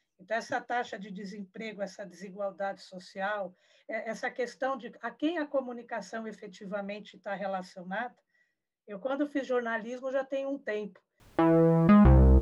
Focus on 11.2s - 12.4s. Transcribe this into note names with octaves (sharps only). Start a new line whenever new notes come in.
E3
G#3
C2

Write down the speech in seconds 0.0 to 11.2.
Então, essa taxa de desemprego, essa desigualdade social, é, essa questão de a quem a comunicação efetivamente está relacionada. Eu, quando fiz jornalismo, já tem um tempo,